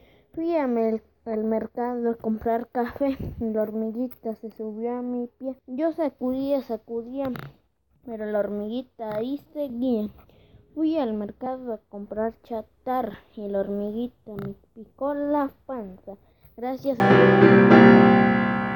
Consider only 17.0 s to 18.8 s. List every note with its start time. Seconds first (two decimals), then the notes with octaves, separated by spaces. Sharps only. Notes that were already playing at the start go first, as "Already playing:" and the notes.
Already playing: C2 B2 G3 B3 F#4
17.10 C2 B2 G3 B3
17.41 C2 A#2 G3 C4
17.70 C2 A#2 G3 C4